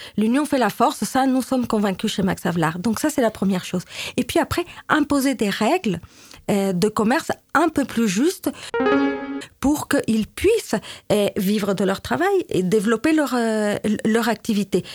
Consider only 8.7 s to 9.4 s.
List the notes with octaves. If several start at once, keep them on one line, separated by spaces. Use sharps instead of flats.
A#4
C4
G#4
C#4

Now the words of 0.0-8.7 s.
L'union fait la force, ça, nous sommes convaincus chez Max Havelaar. Donc, ça, c'est la première chose. Et puis après, imposer des règles euh, de commerce un peu plus justes